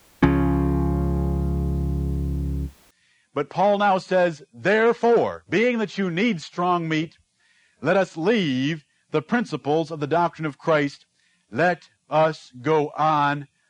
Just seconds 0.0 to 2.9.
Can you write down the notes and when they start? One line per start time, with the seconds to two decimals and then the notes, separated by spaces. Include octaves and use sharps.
0.23 C#2 C#3 F3 C#4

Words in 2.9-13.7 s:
But Paul now says, therefore, being that you need strong meat, let us leave the principles of the doctrine of Christ. Let us go on